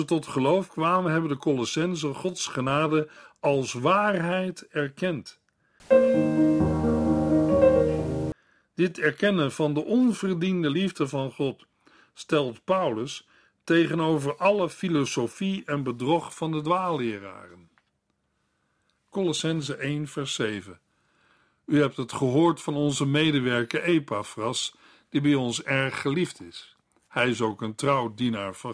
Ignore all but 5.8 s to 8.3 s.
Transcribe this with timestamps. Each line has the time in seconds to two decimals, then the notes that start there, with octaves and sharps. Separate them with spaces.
5.91 A#3 C5
6.14 D#3
6.37 D#4
6.60 D#2
6.83 A#3
7.06 D#3
7.30 D#4
7.49 D#2 C#5
7.62 C5
7.75 D#3 A#4
7.98 C3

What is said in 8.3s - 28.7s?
Dit erkennen van de onverdiende liefde van God stelt Paulus tegenover alle filosofie en bedrog van de dwaalleraren. Colossense 1 vers 7 U hebt het gehoord van onze medewerker Epaphras, die bij ons erg geliefd is. Hij is ook een trouw dienaar van